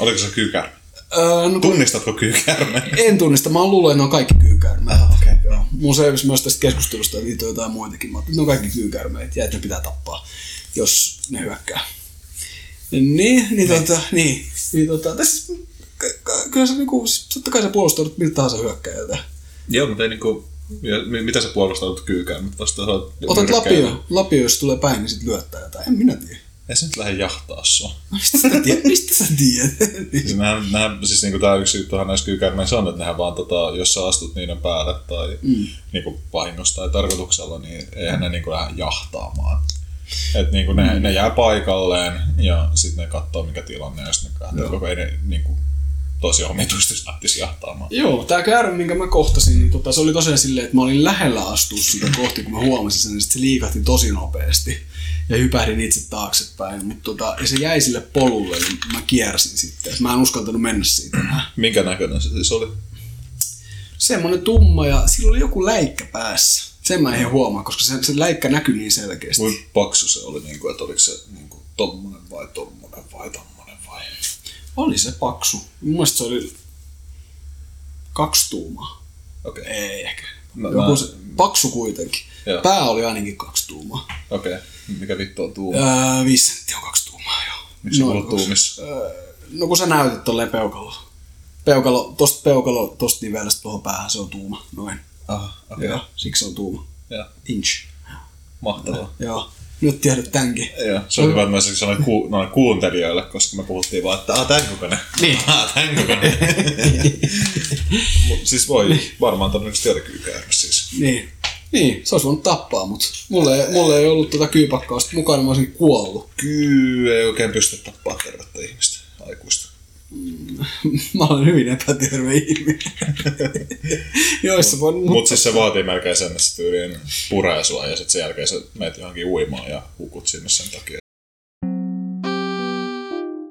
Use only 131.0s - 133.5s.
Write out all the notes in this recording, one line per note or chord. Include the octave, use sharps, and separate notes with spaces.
F#3 C4
C4 G4
B3
D#4 F4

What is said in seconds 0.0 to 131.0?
Oliko se kyykärme? Öö, no, Tunnistatko kyykärme? en tunnista, mä luulen, että ne on kaikki kyykäärmeet. Ah, okei. Mun selvisi myös tästä keskustelusta, että niitä on jotain muitakin. Mä että ne on kaikki kyykäärmeet ja että ne pitää tappaa, jos ne hyökkää. Niin, niin, tota, niin, niin tota, tässä, kyllä se niinku, totta kai sä puolustaudut miltä tahansa hyökkäjältä. Joo, mutta ei niinku... Mitä sä puolustaudut? Sä oot Otat lapio, lapio, jos tulee päin, niin sit lyöttää jotain. En minä tiedä. Ei se nyt lähde jahtaa sua. Mistä sä tiedät? Mistä sä tiedät? Siis, nähän, nähän, siis niinku tää yksi juttuhan näissä kyykärmeissä on, että nehän vaan tota, jos sä astut niiden päälle tai mm. niinku vahingossa tai tarkoituksella, niin eihän ne niinku lähde jahtaamaan. Et niinku ne, mm. ne jää paikalleen ja sitten ne katsoo mikä tilanne ja sitten ne katsoo, koko ei ne niinku tosi omituisesti lähtisi jahtaamaan. Joo, tää käärme, minkä mä kohtasin, niin tota, se oli tosiaan silleen, että mä olin lähellä astua sitä kohti, kun mä huomasin sen, niin sit se liikahti tosi nopeasti. Ja hypähdin itse taaksepäin, mutta tota, ja se jäi sille polulle, niin mä kiersin sitten. Mä en uskaltanut mennä siitä. Minkä näköinen se siis oli? Semmonen tumma ja sillä oli joku läikkä päässä. Sen mä en huomaa, koska se, se läikkä näkyi niin selkeästi. Kuinka paksu se oli, niinku, että oliko se niinku, tommonen vai tommonen vai tommonen vai? Oli se paksu. Mun mielestä se oli kaksi tuumaa. Okei. Okay. Ei ehkä. Mä- Joku mä- se, paksu kuitenkin. Joo. Pää oli ainakin kaksi tuumaa. Okei. Okay. Mikä vittu on tuuma? Öö, viisi senttiä on kaksi tuumaa, joo. Miksi on kaksi. tuumissa? Öö, no kun sä näytit tolleen peukalo. Peukalo, tosta peukalo, tosta nivelestä tuohon päähän se on tuuma. Noin. Aha, okei. Joo, siksi se on tuuma. Joo. Inch. Mahtavaa. Joo. Nyt tiedät tämänkin. Joo, se on hyvä, että mä sanoin ku, noin kuuntelijoille, koska me puhuttiin vaan, että tän kokoinen. Niin. Ah, tän kokoinen. Siis voi varmaan todennäköisesti jotenkin käydä siis. Niin. Niin, se olisi voinut tappaa, mutta mulle, ei- mulle ei ollut tota kyypakkausta mukana, mä olisin kuollut. Kyy ei oikein pysty tappaa tervettä ihmistä, aikuista. mä olen hyvin epäterve ihminen. Joissa voi... Mutta siis se vaatii melkein sen, että se tyyliin puree sua ja sitten sen jälkeen sä menet johonkin uimaan ja hukut sinne sen takia,